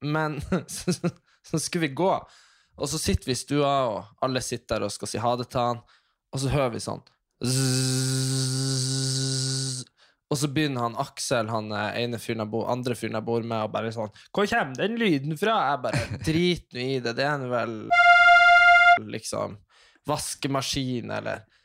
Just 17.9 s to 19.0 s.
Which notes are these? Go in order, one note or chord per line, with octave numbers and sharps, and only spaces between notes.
F5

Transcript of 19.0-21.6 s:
liksom vaskemaskin, eller